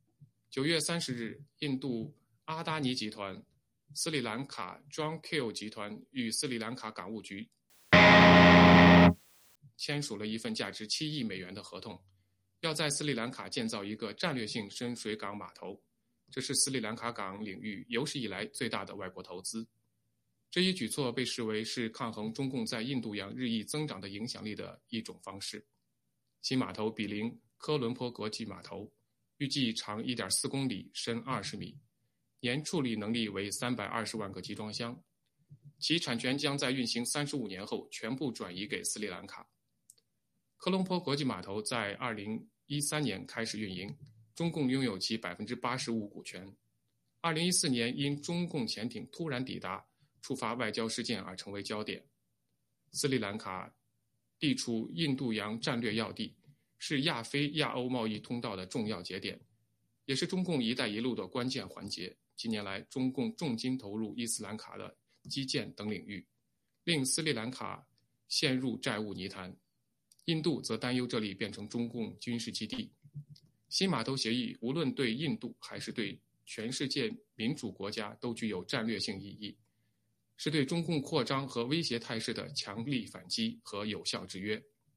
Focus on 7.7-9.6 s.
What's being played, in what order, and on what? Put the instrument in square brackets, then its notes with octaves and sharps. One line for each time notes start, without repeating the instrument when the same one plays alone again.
[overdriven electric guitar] F2 G#3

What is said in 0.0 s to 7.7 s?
九月三十日，印度阿达尼集团。斯里兰卡 John Q 集团与斯里兰卡港务局